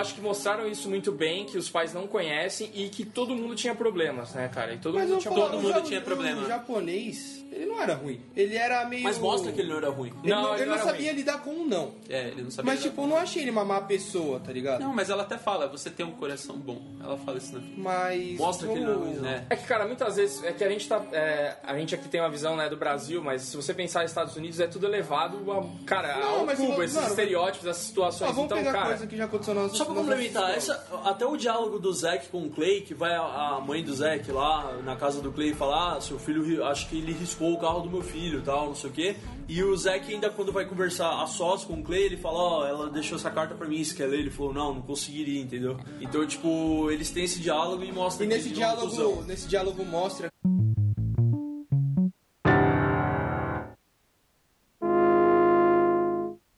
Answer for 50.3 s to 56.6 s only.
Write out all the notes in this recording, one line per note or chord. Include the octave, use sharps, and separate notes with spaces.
F#3
A2
G#2
A1
A#2
D4
C#3
F#3
F1 D2 A2 G4 F#5 A6
G#1 G#3 F4